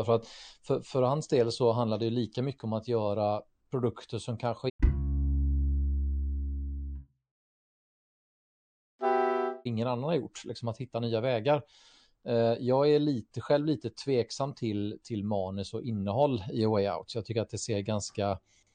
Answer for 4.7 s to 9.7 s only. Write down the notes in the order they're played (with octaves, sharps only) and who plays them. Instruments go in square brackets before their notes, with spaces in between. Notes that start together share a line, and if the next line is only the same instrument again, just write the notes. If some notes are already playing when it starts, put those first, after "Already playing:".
[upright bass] C#2 C#3
[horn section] B3 F#4 G4 E5 G5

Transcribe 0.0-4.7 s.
För, att för, för hans del så handlar det lika mycket om att göra produkter som kanske